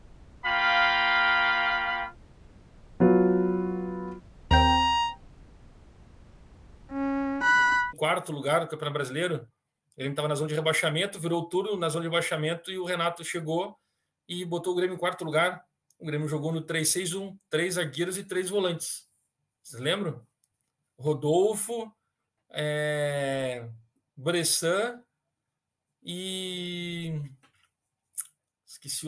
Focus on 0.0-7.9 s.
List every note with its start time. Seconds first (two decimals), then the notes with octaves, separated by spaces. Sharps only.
0.45 A#3 F4 F5 G5 B5
3.00 F#3 B3 F4 F#4
4.51 D#2 C4 G5 A#5
6.92 C#4
7.43 B5 F#6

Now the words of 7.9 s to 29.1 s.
quarto lugar no Campeonato Brasileiro. Ele estava na zona de rebaixamento, virou turno na zona de rebaixamento e o Renato chegou e botou o Grêmio em quarto lugar. O Grêmio jogou no 3-6-1, três zagueiros e três volantes. Vocês lembram? Rodolfo, é... Bressan e. Esqueci